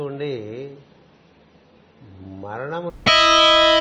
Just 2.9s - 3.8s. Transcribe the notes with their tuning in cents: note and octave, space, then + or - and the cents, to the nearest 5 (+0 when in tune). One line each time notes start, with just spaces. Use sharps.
E4 +0 D#5 +0